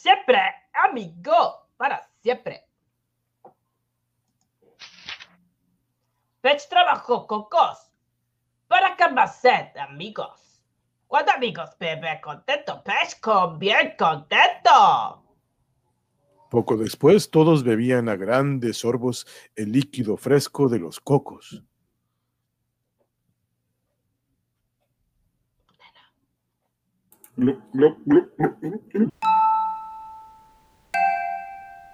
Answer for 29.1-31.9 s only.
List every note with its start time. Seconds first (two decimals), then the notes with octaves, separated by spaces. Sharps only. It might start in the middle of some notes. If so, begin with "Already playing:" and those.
29.22 A5 E6
30.94 F5 G5 G6 E7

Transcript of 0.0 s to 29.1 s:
siempre amigo, para siempre. Pech trabajó con Cos para Camacet, amigos. Cuando amigos bebe contento, Pech con bien contento. Poco después, todos bebían a grandes sorbos el líquido fresco de los cocos. Mm.